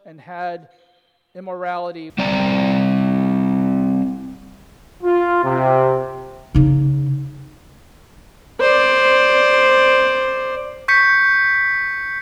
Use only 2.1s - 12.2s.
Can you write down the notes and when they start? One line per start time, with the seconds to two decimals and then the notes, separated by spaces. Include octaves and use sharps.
2.18 G3 C4 D5 A#5
5.04 F4
5.44 C3
6.55 C#3 D#4
8.61 C5 D5
10.88 C#6 G6 B6 C#7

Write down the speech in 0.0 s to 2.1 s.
and had immorality